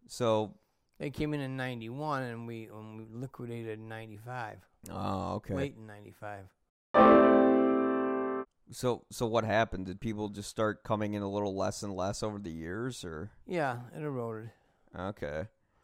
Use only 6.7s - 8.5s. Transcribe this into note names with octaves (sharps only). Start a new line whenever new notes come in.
A3 C4 E4 G4 D5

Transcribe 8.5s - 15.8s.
So, so what happened? Did people just start coming in a little less and less over the years, or Yeah, it eroded. okay?